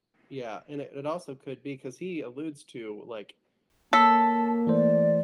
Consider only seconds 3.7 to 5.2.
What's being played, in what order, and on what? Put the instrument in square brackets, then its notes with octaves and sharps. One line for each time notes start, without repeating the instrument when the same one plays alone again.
[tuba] A#3 [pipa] A4 [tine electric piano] C#5 B6 [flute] A5
[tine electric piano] E3 A3 C5 [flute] D5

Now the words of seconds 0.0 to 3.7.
Yeah, and it, it also could be because he alludes to like